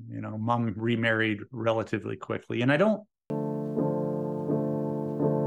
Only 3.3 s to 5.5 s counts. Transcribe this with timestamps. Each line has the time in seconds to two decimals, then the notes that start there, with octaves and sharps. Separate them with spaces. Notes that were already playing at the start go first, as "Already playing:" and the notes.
Already playing: D3 F3 A3
3.76 D3 F3 A3
4.48 D3 F3 A3
5.19 D3 F3 A3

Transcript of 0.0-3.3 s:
You know, mom remarried relatively quickly, and I don't,